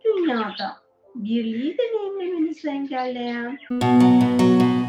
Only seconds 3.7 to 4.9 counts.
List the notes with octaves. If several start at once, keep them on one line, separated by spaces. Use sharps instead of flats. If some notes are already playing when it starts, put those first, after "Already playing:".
Already playing: B3
B2
F#3
B2
F#3
B2